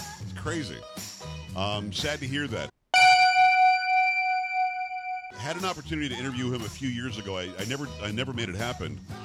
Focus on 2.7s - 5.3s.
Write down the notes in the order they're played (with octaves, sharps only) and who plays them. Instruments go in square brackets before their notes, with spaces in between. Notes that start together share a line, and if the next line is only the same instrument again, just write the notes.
[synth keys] F#5 D7